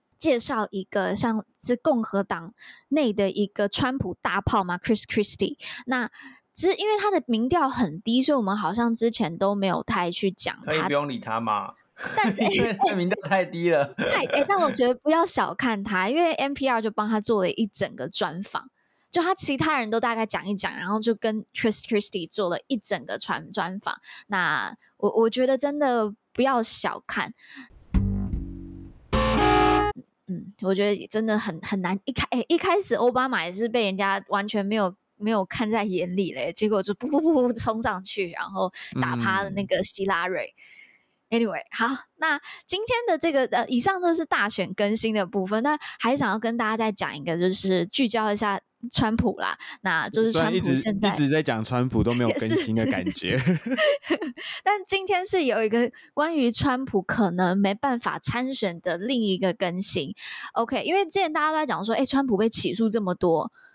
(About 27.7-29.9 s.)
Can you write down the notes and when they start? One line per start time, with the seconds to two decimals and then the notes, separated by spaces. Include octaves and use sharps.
27.94 G1 B3
28.33 F#1 E4
29.13 A#1 A3 C5
29.38 D#4 F#4 G#4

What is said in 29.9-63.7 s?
嗯，我觉得真的很很难。一开诶一开始奥巴马也是被人家完全没有没有看在眼里嘞，结果就噗噗噗噗冲上去，然后打趴了那个希拉蕊。嗯、Anyway，好，那今天的这个呃，以上都是大选更新的部分，那还想要跟大家再讲一个，就是聚焦一下。川普啦，那就是川普现在一直，一直在讲川普都没有更新的感觉。但今天是有一个关于川普可能没办法参选的另一个更新。OK，因为之前大家都在讲说，哎，川普被起诉这么多，